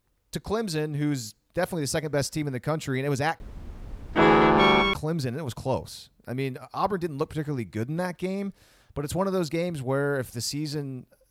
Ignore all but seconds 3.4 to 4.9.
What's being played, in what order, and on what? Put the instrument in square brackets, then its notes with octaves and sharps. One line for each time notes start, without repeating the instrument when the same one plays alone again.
[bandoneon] D2 [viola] E3 G#4
[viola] G3 C#6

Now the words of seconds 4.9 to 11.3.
Clemson, and it was close. I mean, Auburn didn't look particularly good in that game, but it's one of those games where if the season,